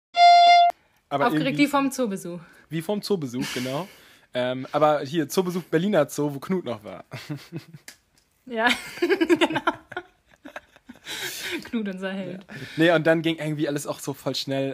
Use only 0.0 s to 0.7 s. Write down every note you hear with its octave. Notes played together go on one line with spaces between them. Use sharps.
F5